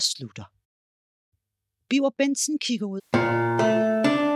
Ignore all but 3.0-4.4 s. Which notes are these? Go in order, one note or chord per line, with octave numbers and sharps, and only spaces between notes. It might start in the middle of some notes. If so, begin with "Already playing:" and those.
A#2
A3
D4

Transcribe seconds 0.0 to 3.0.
slutter. Biver Benson kigger ud